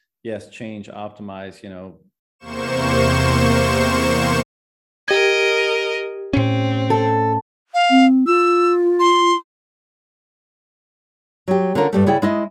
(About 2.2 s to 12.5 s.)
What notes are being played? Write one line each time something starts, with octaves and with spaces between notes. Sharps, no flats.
E2 C3 A#3 C5 C#6 E7
G4 A#4 D#5 G#6
A2 C4 C#4
A4
F5
C4
F4 E6
C6
F#3 G4
D3 C#4 F4 A#4
G2 G3 A3
C#3 E4 G#4 D5 G5
G#3 E4 D#5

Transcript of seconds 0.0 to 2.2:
yes, change, optimize, you know,